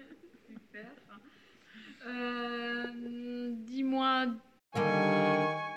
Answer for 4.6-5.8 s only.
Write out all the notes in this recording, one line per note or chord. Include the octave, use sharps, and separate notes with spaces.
D3 D#3 G3 A#3 G#5 C#6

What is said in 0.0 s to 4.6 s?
Super. Euh, Dis-moi,